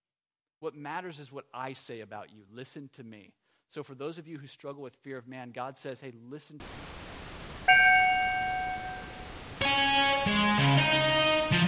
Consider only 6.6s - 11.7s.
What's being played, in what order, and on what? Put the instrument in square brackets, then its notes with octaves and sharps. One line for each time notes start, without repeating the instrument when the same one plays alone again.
[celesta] F#5 G6 C#7 D7 F7
[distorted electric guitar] C#5 G#5
G#3
C#3
D#4 D#5
F3